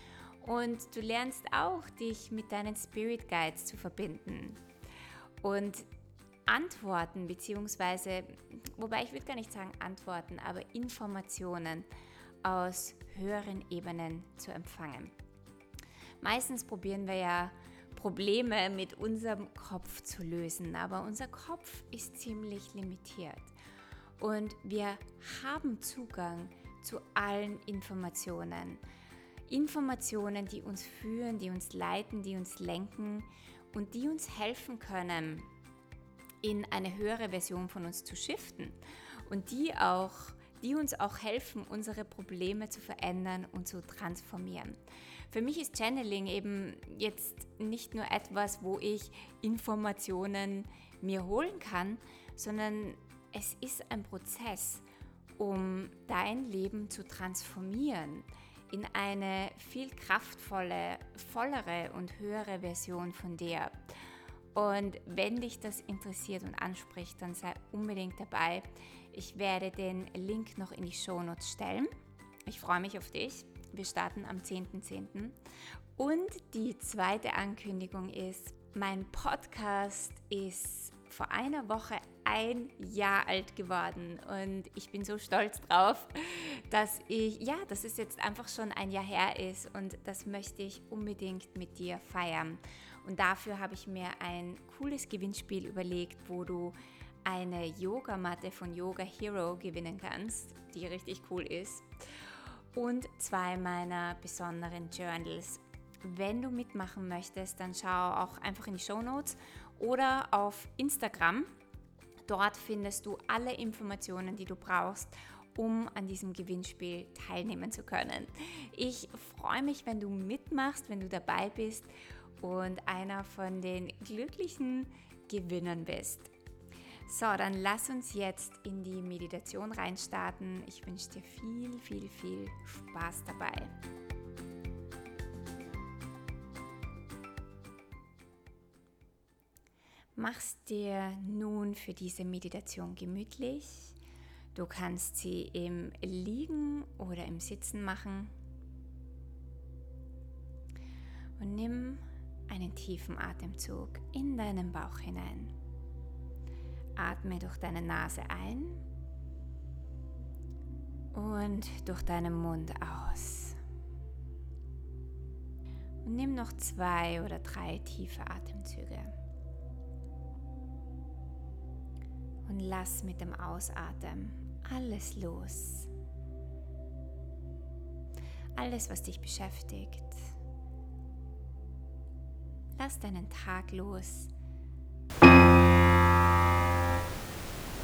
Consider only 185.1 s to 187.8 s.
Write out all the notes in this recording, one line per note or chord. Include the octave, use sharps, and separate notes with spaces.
F2 D#7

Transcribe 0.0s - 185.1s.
Und du lernst auch, dich mit deinen Spirit Guides zu verbinden. Und Antworten, beziehungsweise, wobei ich würde gar nicht sagen Antworten, aber Informationen aus höheren Ebenen zu empfangen. Meistens probieren wir ja Probleme mit unserem Kopf zu lösen, aber unser Kopf ist ziemlich limitiert und wir haben Zugang zu allen Informationen. Informationen, die uns führen, die uns leiten, die uns lenken und die uns helfen können, in eine höhere Version von uns zu shiften und die auch die uns auch helfen, unsere Probleme zu verändern und zu transformieren. Für mich ist Channeling eben jetzt nicht nur etwas, wo ich Informationen mir holen kann, sondern es ist ein Prozess, um dein Leben zu transformieren in eine viel kraftvolle, vollere und höhere Version von dir. Und wenn dich das interessiert und anspricht, dann sei unbedingt dabei. Ich werde den Link noch in die Shownotes stellen. Ich freue mich auf dich. Wir starten am 10.10. .10. Und die zweite Ankündigung ist, mein Podcast ist vor einer Woche ein Jahr alt geworden und ich bin so stolz drauf, dass ich, ja, dass es jetzt einfach schon ein Jahr her ist und das möchte ich unbedingt mit dir feiern. Und dafür habe ich mir ein cooles Gewinnspiel überlegt, wo du eine Yogamatte von Yoga Hero gewinnen kannst, die richtig cool ist. Und zwei meiner besonderen Journals. Wenn du mitmachen möchtest, dann schau auch einfach in die Show Notes oder auf Instagram. Dort findest du alle Informationen, die du brauchst, um an diesem Gewinnspiel teilnehmen zu können. Ich freue mich, wenn du mitmachst, wenn du dabei bist und einer von den glücklichen Gewinnern bist. So, dann lass uns jetzt in die Meditation reinstarten. Ich wünsche dir viel, viel, viel Spaß dabei. Machst dir nun für diese Meditation gemütlich. Du kannst sie im Liegen oder im Sitzen machen. Und nimm einen tiefen Atemzug in deinen Bauch hinein. Atme durch deine Nase ein und durch deinen Mund aus. Und nimm noch zwei oder drei tiefe Atemzüge. Und lass mit dem Ausatmen alles los. Alles, was dich beschäftigt. Lass deinen Tag los